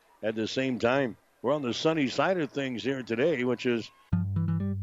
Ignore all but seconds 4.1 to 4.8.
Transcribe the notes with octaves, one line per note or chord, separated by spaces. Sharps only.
G2 F3
E3
E3
G3